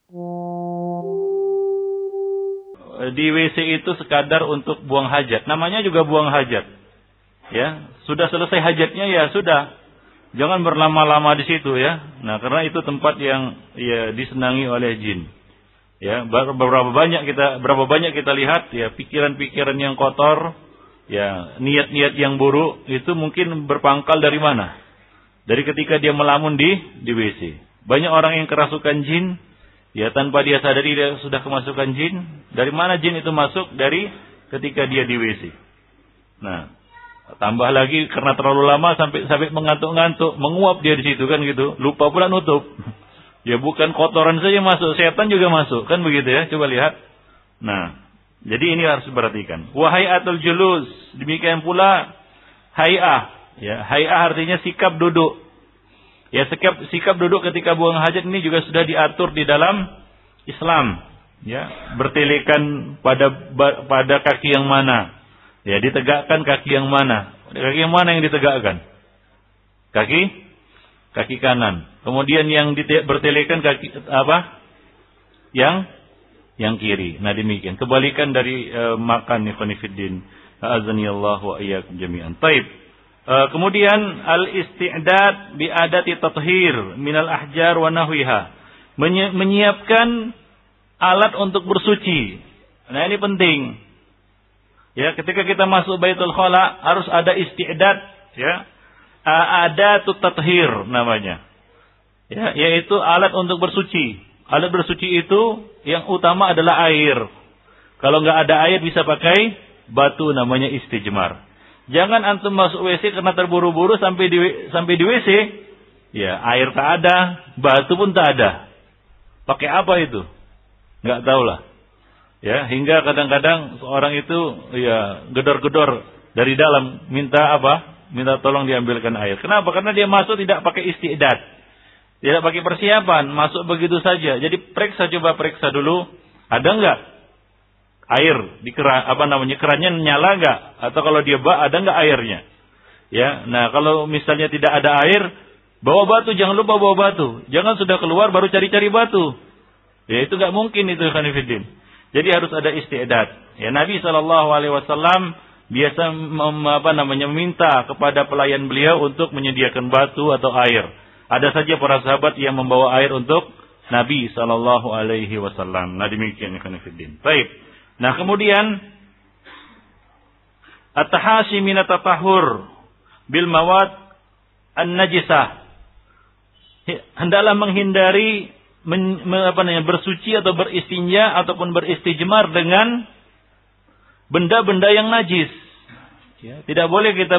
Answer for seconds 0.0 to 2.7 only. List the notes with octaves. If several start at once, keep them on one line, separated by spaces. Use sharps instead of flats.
F3
G4
G4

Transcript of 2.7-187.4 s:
di WC itu sekadar untuk buang hajat. Namanya juga buang hajat. Ya, sudah selesai hajatnya ya sudah. Jangan berlama-lama di situ ya. Nah, karena itu tempat yang ya disenangi oleh jin. Ya, berapa banyak kita berapa banyak kita lihat ya pikiran-pikiran yang kotor, ya niat-niat yang buruk itu mungkin berpangkal dari mana? Dari ketika dia melamun di di WC. Banyak orang yang kerasukan jin, ya tanpa dia sadari dia sudah kemasukan jin. Dari mana jin itu masuk? Dari ketika dia di WC. Nah, tambah lagi karena terlalu lama sampai sampai mengantuk-ngantuk, menguap dia di situ kan gitu. Lupa pula nutup. Ya bukan kotoran saja masuk, setan juga masuk, kan begitu ya? Coba lihat. Nah, jadi ini harus diperhatikan. Wahai atul julus, demikian pula hayah. Ya, hayah artinya sikap duduk. Ya, sikap sikap duduk ketika buang hajat ini juga sudah diatur di dalam Islam. Ya, bertelekan pada pada kaki yang mana? Ya, ditegakkan kaki yang mana? Kaki yang mana yang ditegakkan? Kaki kaki kanan. Kemudian yang bertelekan kaki apa? Yang yang kiri. Nah demikian. Kebalikan dari uh, makan ikhwanifiddin. Azani Allah wa iyyakum jami'an. Taib. Uh, kemudian al-isti'dad bi adati tathhir minal ahjar wa nahwiha. Menyi menyiapkan alat untuk bersuci. Nah ini penting. Ya, ketika kita masuk Baitul Khala harus ada isti'dad, ya. Ada tathhir namanya. Ya, yaitu alat untuk bersuci. Alat bersuci itu yang utama adalah air. Kalau nggak ada air bisa pakai batu namanya istijmar. Jangan antum masuk WC karena terburu-buru sampai di sampai di WC, ya air tak ada, batu pun tak ada. Pakai apa itu? Nggak tahu lah. Ya, hingga kadang-kadang seorang itu ya gedor-gedor dari dalam minta apa? Minta tolong diambilkan air. Kenapa? Karena dia masuk tidak pakai istiadat. Tidak pakai persiapan, masuk begitu saja. Jadi periksa coba periksa dulu, ada enggak air di keran apa namanya kerannya nyala enggak atau kalau dia bak ada enggak airnya. Ya. Nah, kalau misalnya tidak ada air, bawa batu, jangan lupa bawa batu. Jangan sudah keluar baru cari-cari batu. Ya itu enggak mungkin itu Khanifidin. Jadi harus ada istiadat. Ya Nabi Shallallahu alaihi wasallam biasa mem, apa namanya meminta kepada pelayan beliau untuk menyediakan batu atau air. Ada saja para sahabat yang membawa air untuk Nabi Shallallahu Alaihi Wasallam. Nah demikian ikhwan Baik. Nah kemudian at-tahasi min tatahur bil mawad an-najisah. Hendaklah menghindari men, apa namanya bersuci atau beristinja ataupun beristijmar dengan benda-benda yang najis. Ya, tidak boleh kita